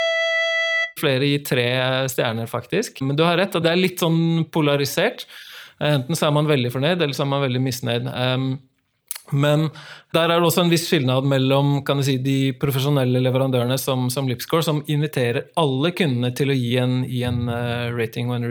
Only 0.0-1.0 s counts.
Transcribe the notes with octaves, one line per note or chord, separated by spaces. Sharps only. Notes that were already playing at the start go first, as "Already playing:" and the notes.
Already playing: E5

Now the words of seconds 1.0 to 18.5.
flere gir tre stjerner, faktisk. Men du har rett, at det er litt sånn polarisert. Enten så er man veldig fornøyd, eller så er man veldig misnøyd. Um, men der er det også en viss skilnad mellom si, de profesjonelle leverandørene som, som Lipscore, som inviterer alle kundene til å gi en, gi en uh, rating og en